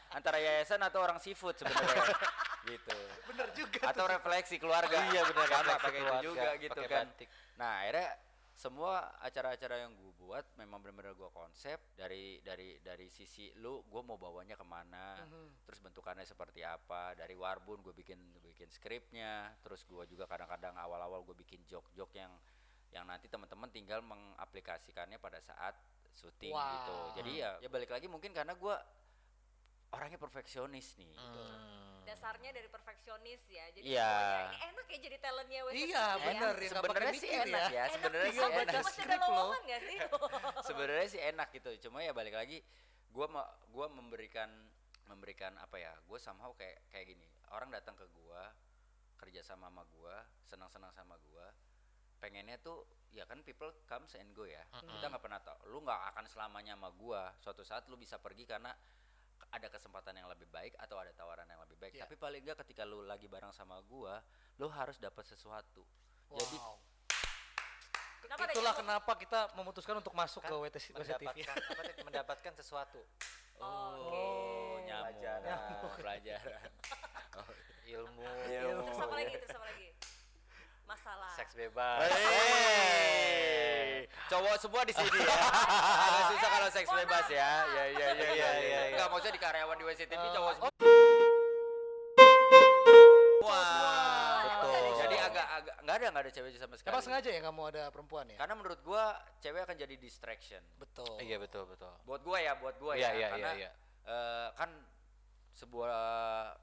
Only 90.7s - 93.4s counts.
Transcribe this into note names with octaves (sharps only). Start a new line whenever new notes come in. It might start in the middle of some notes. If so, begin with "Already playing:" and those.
A#4
C5
C5
A#4